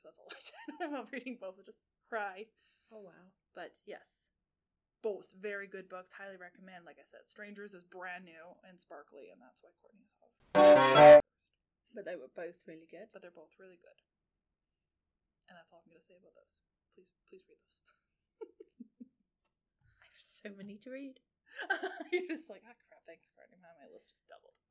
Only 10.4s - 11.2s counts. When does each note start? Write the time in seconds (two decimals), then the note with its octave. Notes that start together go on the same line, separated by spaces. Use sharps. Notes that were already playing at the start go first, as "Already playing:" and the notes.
10.55 G2 F#4
10.76 C3
10.95 B2 D3 E5